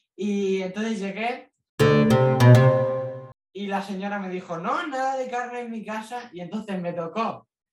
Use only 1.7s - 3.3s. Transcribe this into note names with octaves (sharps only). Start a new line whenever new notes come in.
D2 D3
C3
B2
C3